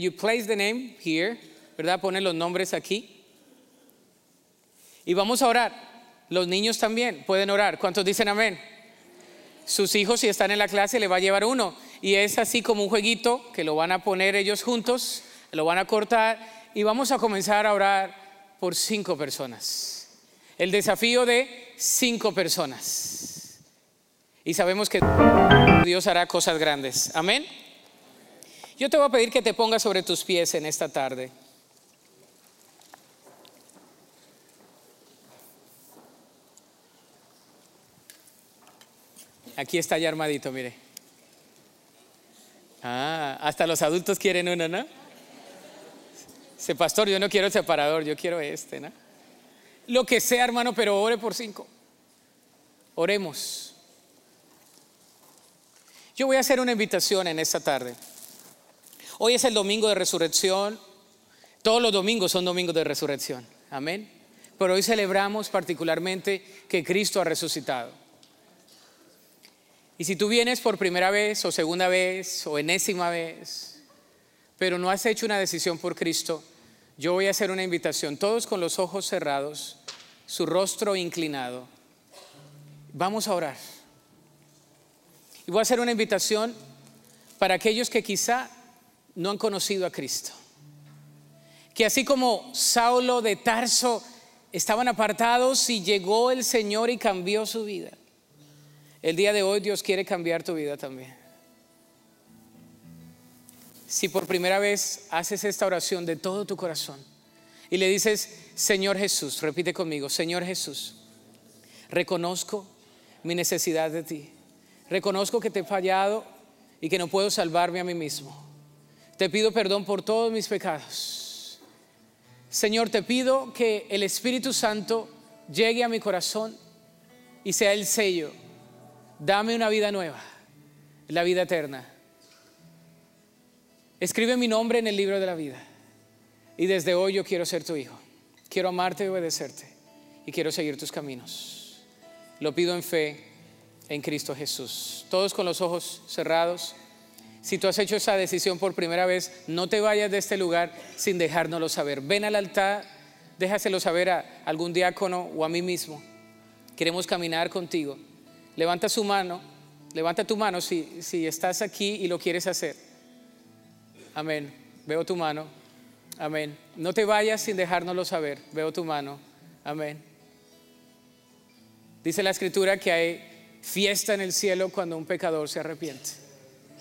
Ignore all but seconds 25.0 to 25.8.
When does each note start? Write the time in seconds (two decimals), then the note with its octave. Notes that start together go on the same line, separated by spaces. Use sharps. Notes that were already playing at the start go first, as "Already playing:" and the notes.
25.02 F1
25.17 A3 A#3 D4 D5 D#5 F5
25.34 F#3 F#4 G4 F5
25.49 C#2 B3 G#4 G6 G7
25.67 A1 E3 G3 D7 E7